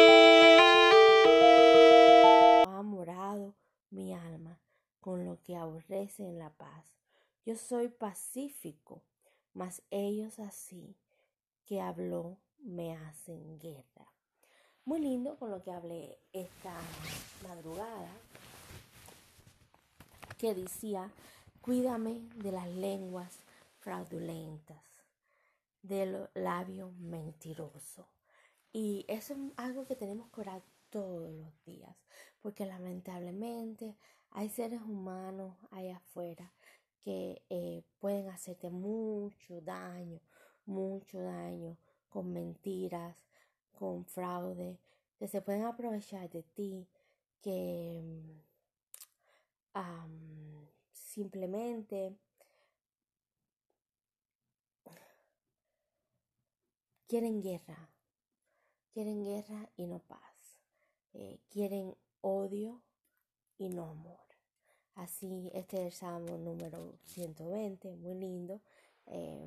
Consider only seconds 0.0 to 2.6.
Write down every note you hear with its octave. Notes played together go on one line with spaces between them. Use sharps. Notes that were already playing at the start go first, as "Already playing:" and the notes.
Already playing: E4 A4
G5
G5
E5
F4 G5
A4
G4 A4
G5
E4 A#4
F5
A#4
A#4
F5
F5
A5
F5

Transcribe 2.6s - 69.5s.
ha morado mi alma con lo que aborrece en la paz. Yo soy pacífico, mas ellos así que habló me hacen guerra. Muy lindo con lo que hablé esta madrugada, que decía, cuídame de las lenguas fraudulentas, del labio mentiroso. Y eso es algo que tenemos que todos los días, porque lamentablemente hay seres humanos allá afuera que eh, pueden hacerte mucho daño, mucho daño con mentiras, con fraude, que se pueden aprovechar de ti, que simplemente quieren guerra, quieren guerra y no paz. Eh, quieren odio y no amor. Así, este es el Salmo número 120, muy lindo. Eh,